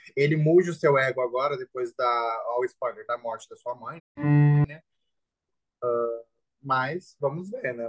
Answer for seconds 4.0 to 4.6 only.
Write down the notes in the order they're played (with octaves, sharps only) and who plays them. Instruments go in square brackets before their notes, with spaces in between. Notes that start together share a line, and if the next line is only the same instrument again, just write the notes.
[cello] D3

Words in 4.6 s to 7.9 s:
né? Ah, mas vamos ver, né?